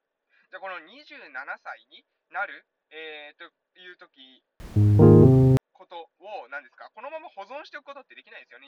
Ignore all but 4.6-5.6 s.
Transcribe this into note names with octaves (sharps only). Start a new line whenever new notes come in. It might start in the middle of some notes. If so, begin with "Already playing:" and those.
G#2
D#3 A#3 F4 G#4
C3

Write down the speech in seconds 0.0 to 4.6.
じゃあこの27歳になる、えー、という時